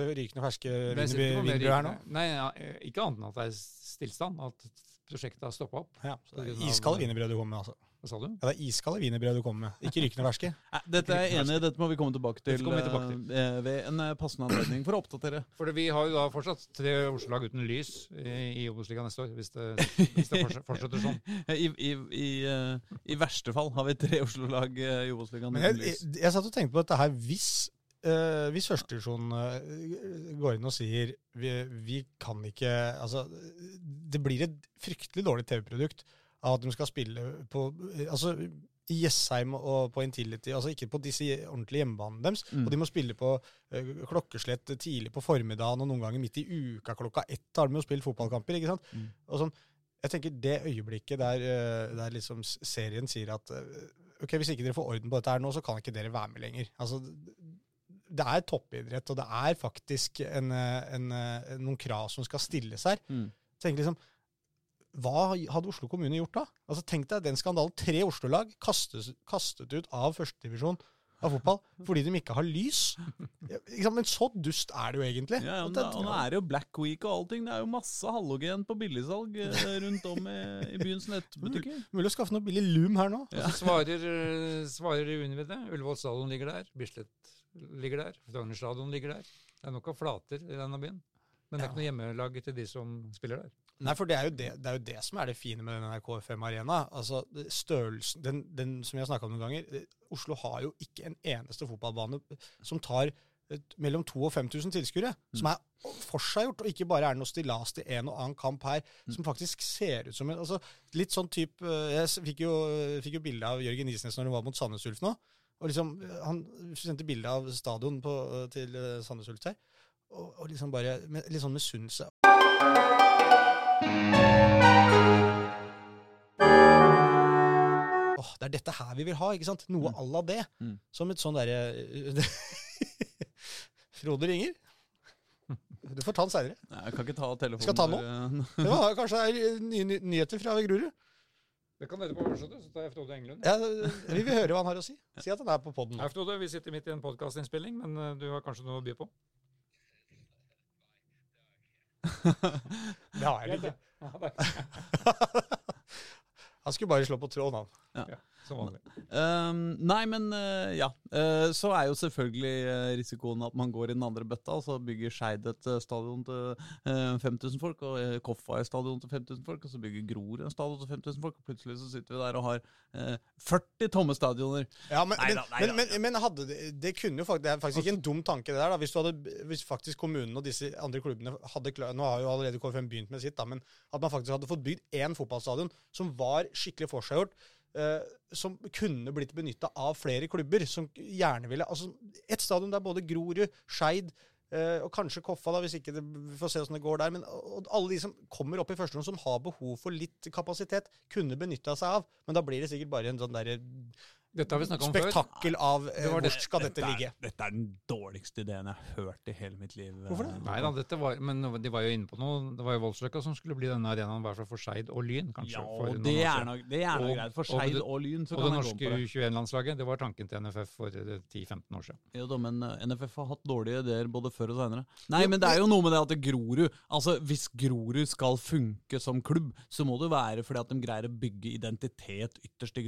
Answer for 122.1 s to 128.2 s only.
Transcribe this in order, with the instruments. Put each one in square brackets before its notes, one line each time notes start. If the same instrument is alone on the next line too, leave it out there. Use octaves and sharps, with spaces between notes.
[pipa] G4
C6
C#3
B3
G4
E3
F#5
[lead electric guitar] G#2 D#4
[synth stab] B1 C#5 A5
B4 G5 A#5
G#4 F6
[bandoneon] D#2 G3 G#4 D5 G6
D3 F#4
F#4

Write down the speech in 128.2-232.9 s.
Åh, det er dette her vi vil ha, ikke sant? Noe à la det. Mm. Som et sånn derre Frode ringer. Du får ta den seinere. Nei, Jeg kan ikke ta telefonen. Skal ta den nå? Det var kanskje det er nye ny nyheter fra Grorud. Det kan dere på overskjøttet, så tar jeg Frode Englund. Ja, vi vil høre hva han har å si. Si at han er på poden Ja, Frode. Vi sitter midt i en podkastinnspilling, men eh, du har kanskje noe å by på? Det har jeg ikke. Han skulle bare slå på tråden, han. Ja, som vanlig. Um, nei, men uh, ja. Uh, så er jo selvfølgelig uh, risikoen at man går i den andre bøtta, og så bygger Skeid et stadion til uh, 5000 folk, og Koffa et stadion til 5000 folk, og så bygger Grorud en stadion til 5000 folk, og plutselig så sitter vi der og har uh, 40 tomme stadioner. Ja, men, Neida, men, neida. men, men, men hadde det, det kunne jo faktisk, det er faktisk ikke en dum tanke, det der. da, Hvis, du hadde, hvis faktisk kommunen og disse andre klubbene hadde klart Nå har jo allerede KFM begynt med sitt, da, men at man faktisk hadde fått bygd én fotballstadion som var skikkelig forseggjort, eh, som kunne blitt benytta av flere klubber, som gjerne ville altså Et stadion der både Grorud, Skeid eh, og kanskje Koffa, da, hvis ikke det, vi får se hvordan det går der. Men alle de som kommer opp i første runde, som har behov for litt kapasitet, kunne benytta seg av. Men da blir det sikkert bare en sånn derre Dette har vi snakka om før. spektakkel av eh, Det var hvor det- skal dette dette ligge. dette er den dårligste ideen jeg har hørt i hele mitt liv. Hvorfor det? Nei da, dette var, men de var jo inne på noe. Det var jo Voldsløkka som skulle bli denne arenaen, fall for Skeid og Lyn, kanskje. Ja, og det er nok, det er nok Og- greit. For Skeid og, og Lyn så Og kan man gå på det. Og det norske U21-landslaget, det var tanken til NFF for eh, 10-15 år siden. Jo da, men eh, NFF har hatt dårlige ideer både før og seinere. Nei, men det er jo noe med det at Grorud Altså, Hvis Grorud skal funke som klubb, så må det være fordi at de greier å bygge identitet ytterst i